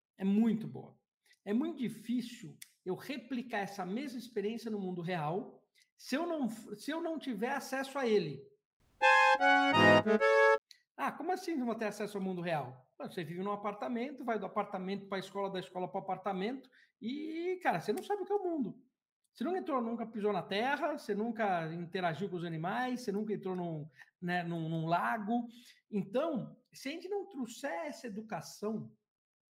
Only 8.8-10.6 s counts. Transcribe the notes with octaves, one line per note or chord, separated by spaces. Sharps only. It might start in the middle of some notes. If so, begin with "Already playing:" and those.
C5 G#5 A5
C#4 F#5
G#2 B2 E3 D#5 A#5
G#3 A3
A4 C#5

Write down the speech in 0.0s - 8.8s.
é muito boa. É muito difícil eu replicar essa mesma experiência no mundo real se eu não, se eu não tiver acesso a ele.